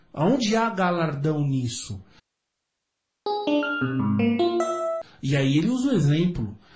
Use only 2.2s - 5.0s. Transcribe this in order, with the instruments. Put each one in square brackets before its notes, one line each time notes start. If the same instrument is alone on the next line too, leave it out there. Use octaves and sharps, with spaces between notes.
[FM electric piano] G#4
D4
F6
C3
G#2
A#3
F4
E5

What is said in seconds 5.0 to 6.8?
E aí ele usa o exemplo.